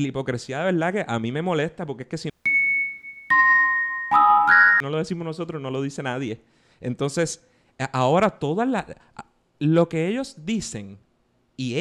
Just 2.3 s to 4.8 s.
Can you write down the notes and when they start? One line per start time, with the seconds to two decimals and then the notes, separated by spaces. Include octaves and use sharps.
2.46 C#7
3.30 C6 A#6
4.11 G#5 B5 D#6 E6
4.48 F6 F#6 G#6 A#6